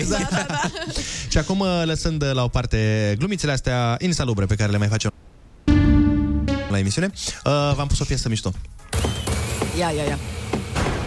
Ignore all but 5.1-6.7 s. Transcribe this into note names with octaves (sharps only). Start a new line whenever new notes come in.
F#1 E2 D4
D2 G#2
C#4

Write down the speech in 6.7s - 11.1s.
la emisiune, uh, v-am pus o piesă mișto. Ia, ia, ia.